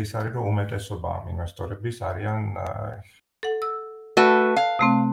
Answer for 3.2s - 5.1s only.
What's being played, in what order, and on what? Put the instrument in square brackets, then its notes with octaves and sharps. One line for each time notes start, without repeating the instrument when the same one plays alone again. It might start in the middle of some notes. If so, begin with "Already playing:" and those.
[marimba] A4 F#5
E6
[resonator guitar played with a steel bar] A3 F#4 B4
F5
[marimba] C3 A3 C4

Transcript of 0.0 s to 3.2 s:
ის არის, რომ უმეტესობა ამ ინვესტორების არიან